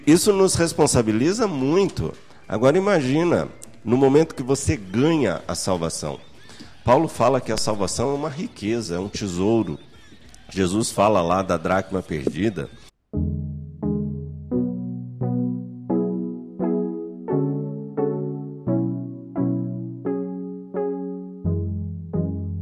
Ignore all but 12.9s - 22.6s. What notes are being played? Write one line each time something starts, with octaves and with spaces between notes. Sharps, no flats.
E2 D3 G#3
E2 D3 G#3
B2 F#3 B3
B2 F#3 B3
F#3 B3 E4 G#4
F#3 B3 E4 G#4
D3 G#3 C#4 F#4 A4
D3 G#3 C#4 F#4 A4
B2 F#3 C#4 E4
B2 F#3 C#4 E4
F#3 C#4 G#4
F#3 C#4 G#4
F#2 E3 G#3
F#2 E3 G#3